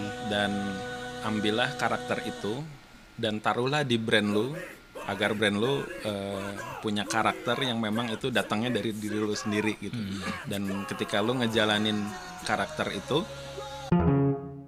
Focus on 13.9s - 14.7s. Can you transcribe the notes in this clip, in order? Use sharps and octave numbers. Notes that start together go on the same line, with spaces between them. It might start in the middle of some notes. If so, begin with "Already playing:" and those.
F3
E2
C#3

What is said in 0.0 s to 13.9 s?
dan ambillah karakter itu dan taruhlah di brand lu agar brand lu eh, punya karakter yang memang itu datangnya dari diri lu sendiri gitu. Dan ketika lu ngejalanin karakter itu